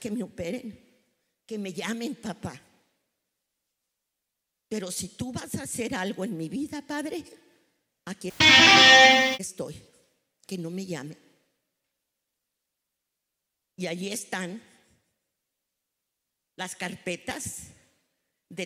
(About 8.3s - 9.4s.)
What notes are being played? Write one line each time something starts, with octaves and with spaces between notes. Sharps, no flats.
D#4
C4
E4
G4
C4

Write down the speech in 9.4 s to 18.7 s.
estoy, que no me llame. Y allí están las carpetas de